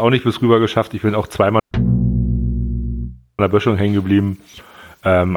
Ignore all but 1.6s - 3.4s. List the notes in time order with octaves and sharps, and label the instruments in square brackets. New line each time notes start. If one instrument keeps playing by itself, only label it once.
[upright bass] B1 A#2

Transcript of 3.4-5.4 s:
in der Böschung hängen geblieben. Ähm,